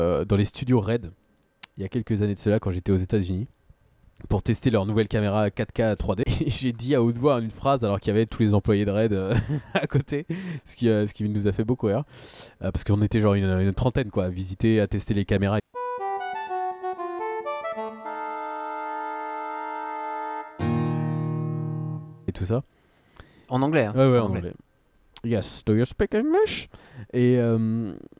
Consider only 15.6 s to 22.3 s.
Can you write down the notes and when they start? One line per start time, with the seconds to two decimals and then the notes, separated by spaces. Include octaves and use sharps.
15.75 B4
16.00 G4
16.20 F#5
16.35 A5
16.49 F#4
16.82 F#4
16.98 F4
17.20 A4
17.45 D5
17.64 E5
17.77 A3
18.05 D#4 A4 F5
20.59 A#2 D#3 F4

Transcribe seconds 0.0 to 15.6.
dans les studios Red, il y a quelques années de cela, quand j'étais aux États-Unis, pour tester leur nouvelle caméra 4K 3D. Et j'ai dit à haute voix une phrase alors qu'il y avait tous les employés de Red euh, à côté, ce qui, euh, ce qui nous a fait beaucoup rire. Euh, parce qu'on était genre une, une trentaine quoi, à visiter, à tester les caméras